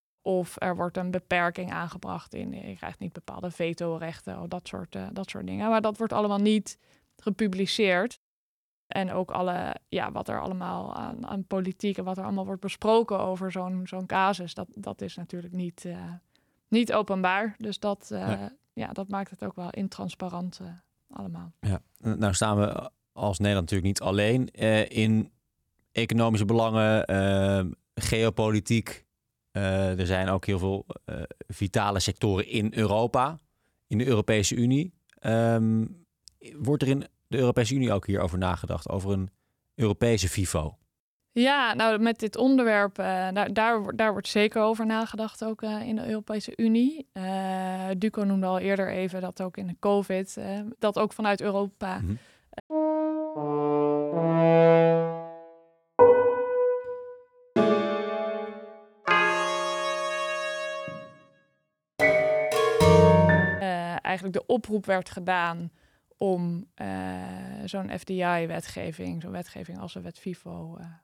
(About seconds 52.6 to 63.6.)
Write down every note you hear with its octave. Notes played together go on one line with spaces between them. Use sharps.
D#4
D3
E3
B4
G#3 A3 G#4 D5
F3 G#4 C#5 D#5
D3 D#5 B6 C#7
F4 F#4 A4 A#4 C#5
F#2 E3 D#4 C#5 D5
A6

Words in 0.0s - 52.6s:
Of er wordt een beperking aangebracht in, je krijgt niet bepaalde vetorechten of dat soort, uh, dat soort dingen. Maar dat wordt allemaal niet gepubliceerd. En ook alle, ja, wat er allemaal aan, aan politiek en wat er allemaal wordt besproken over zo'n zo'n casus, dat, dat is natuurlijk niet, niet openbaar. Dus dat, uh, ja. dat maakt het ook wel intransparant uh, allemaal. Ja, nou staan we als Nederland natuurlijk niet alleen in economische belangen, geopolitiek. er zijn ook heel veel vitale sectoren in Europa, in de Europese Unie. Um, wordt er in de Europese Unie ook hierover nagedacht, over een Europese FIFO? Ja, nou met dit onderwerp, uh, daar, daar, daar, wordt zeker over nagedacht ook uh, in de Europese Unie. Uh, Duco noemde al eerder even dat ook in de COVID, dat ook vanuit Europa -hmm.